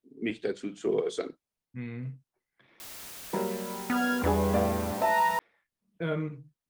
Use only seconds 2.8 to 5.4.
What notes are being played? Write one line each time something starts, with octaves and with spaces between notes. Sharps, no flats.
F#3 G3 A#3
B3 F6 G#6
E2 G2 G3 B3 D4 G#4
A2 D5 F5
B4 E5 A5 A#5